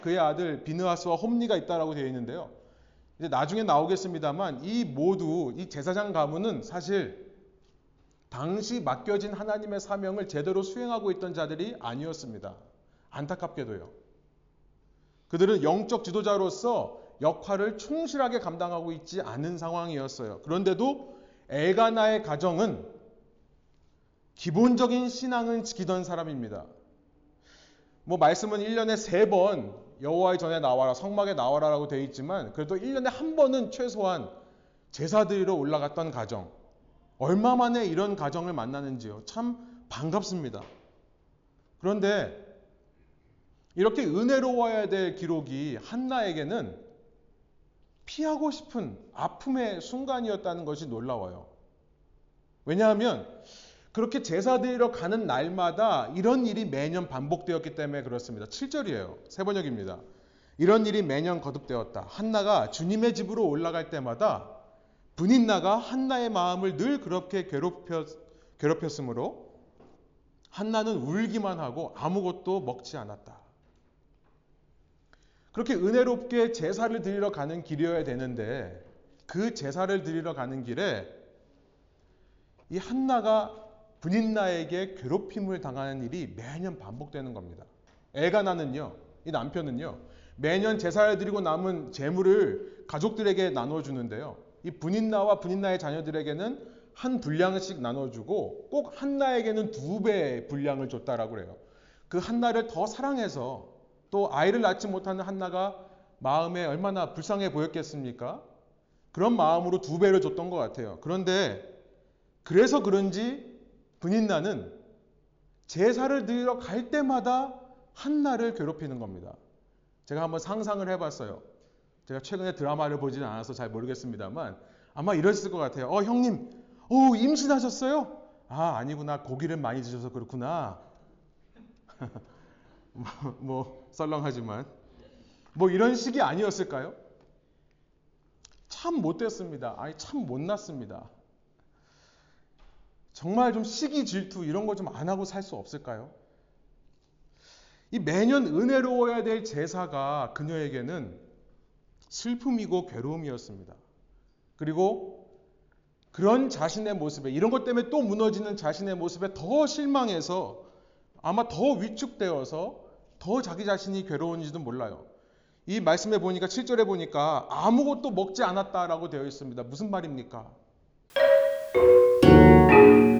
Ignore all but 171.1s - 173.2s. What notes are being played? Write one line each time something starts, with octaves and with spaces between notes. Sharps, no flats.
C#5 D#5
F#4 B4 C6
D#2 F3 F#3 A4
A#2 D4 E4 G#4 D7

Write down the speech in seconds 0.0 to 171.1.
그의 아들 비느하스와 홈니가 있다라고 되어 있는데요. 이제 나중에 나오겠습니다만 이 모두 이 제사장 가문은 사실 당시 맡겨진 하나님의 사명을 제대로 수행하고 있던 자들이 아니었습니다. 안타깝게도요. 그들은 영적 지도자로서 역할을 충실하게 감당하고 있지 않은 상황이었어요. 그런데도 엘가나의 가정은 기본적인 신앙은 지키던 사람입니다. 뭐 말씀은 1년에 3번 여호와의 전에 나와라 성막에 나와라라고 되어 있지만 그래도 1년에 한 번은 최소한 제사 드리러 올라갔던 가정. 얼마 만에 이런 가정을 만나는지요. 참 반갑습니다. 그런데 이렇게 은혜로워야 될 기록이 한나에게는 피하고 싶은 아픔의 순간이었다는 것이 놀라워요. 왜냐하면 그렇게 제사 드리러 가는 날마다 이런 일이 매년 반복되었기 때문에 그렇습니다. 7절이에요. 세 번역입니다. 이런 일이 매년 거듭되었다. 한나가 주님의 집으로 올라갈 때마다 분인나가 한나의 마음을 늘 그렇게 괴롭혔, 괴롭혔으므로 한나는 울기만 하고 아무것도 먹지 않았다. 그렇게 은혜롭게 제사를 드리러 가는 길이어야 되는데 그 제사를 드리러 가는 길에 이 한나가 분인나에게 괴롭힘을 당하는 일이 매년 반복되는 겁니다. 애가 나는요, 이 남편은요, 매년 제사를 드리고 남은 재물을 가족들에게 나눠주는데요. 이 분인나와 분인나의 자녀들에게는 한 분량씩 나눠주고 꼭 한나에게는 두 배의 분량을 줬다라고 그래요. 그 한나를 더 사랑해서 또 아이를 낳지 못하는 한나가 마음에 얼마나 불쌍해 보였겠습니까? 그런 마음으로 두 배를 줬던 것 같아요. 그런데 그래서 그런지 분인나는 제사를 드리러 갈 때마다 한나를 괴롭히는 겁니다. 제가 한번 상상을 해봤어요. 제가 최근에 드라마를 보지는 않아서 잘 모르겠습니다만 아마 이랬을 것 같아요. 어, 형님, 오, 임신하셨어요? 아, 아니구나. 고기를 많이 드셔서 그렇구나. 뭐, 뭐, 썰렁하지만. 뭐 이런 식이 아니었을까요? 참 못됐습니다. 아니, 참 못났습니다. 정말 좀 시기 질투 이런 거좀안 하고 살수 없을까요? 이 매년 은혜로워야 될 제사가 그녀에게는 슬픔이고 괴로움이었습니다. 그리고 그런 자신의 모습에 이런 것 때문에 또 무너지는 자신의 모습에 더 실망해서 아마 더 위축되어서 더 자기 자신이 괴로운지도 몰라요. 이 말씀에 보니까 7절에 보니까 아무것도 먹지 않았다라고 되어 있습니다. 무슨 말입니까?